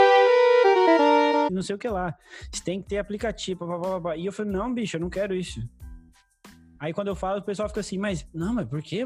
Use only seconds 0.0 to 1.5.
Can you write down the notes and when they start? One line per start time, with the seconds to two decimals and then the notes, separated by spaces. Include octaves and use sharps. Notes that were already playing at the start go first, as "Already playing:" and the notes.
Already playing: G4 B4
0.29 A#4
0.64 G4
0.76 F#4
0.87 E4
0.99 D4
1.34 D4